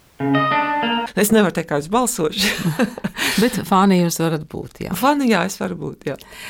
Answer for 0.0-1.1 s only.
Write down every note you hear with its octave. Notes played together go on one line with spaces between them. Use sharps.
C#3
D#5
D4
A#3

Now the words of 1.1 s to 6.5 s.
Es nevaru teikt, kā es balsošu. Bet fani jūs varat būt, jā. fana, jā, es varu būt, jā.